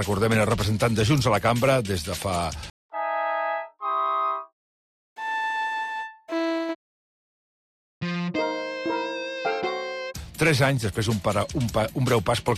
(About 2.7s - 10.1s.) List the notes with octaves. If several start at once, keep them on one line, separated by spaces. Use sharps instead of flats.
D#4 A4 E5 G#5
E4 G4 C6 C#6 D#6
A5
E4
F3
D#4 A#4 C5
E4 A#4
A4 F5 G5
F#4 C5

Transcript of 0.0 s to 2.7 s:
recordem, era representant de Junts a la cambra des de fa